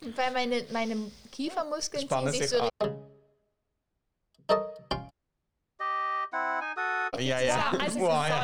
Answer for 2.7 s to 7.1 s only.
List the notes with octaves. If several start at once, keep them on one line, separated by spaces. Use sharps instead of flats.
C#3 G#3
D#4 A4 A#4 C#5 D#5 A5
C#4 F4 F5 G5 C6
G4 D#5
C4 E4 F#5
D#4 G#5
F#4 A4 D#6